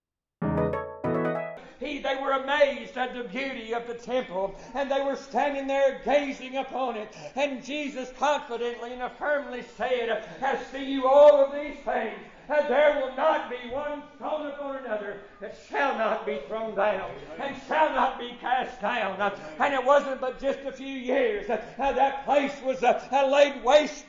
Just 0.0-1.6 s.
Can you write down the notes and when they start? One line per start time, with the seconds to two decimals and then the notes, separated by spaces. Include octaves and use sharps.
0.42 E2 C#3 G#3 D#4
0.57 B4 D#5
0.73 A4 C#5
1.04 E3 B3 F#4 A4 B4 D#5
1.14 C#5 E5
1.25 D#5 F#5
1.35 E5 G#5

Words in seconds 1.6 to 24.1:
he they were amazed at the beauty of the temple, and they were standing there gazing upon it. And Jesus confidently and firmly said, "I see you all of these things." And there will not be one stone upon another that shall not be thrown down and shall not be cast down. And it wasn't but just a few years that that place was uh, laid waste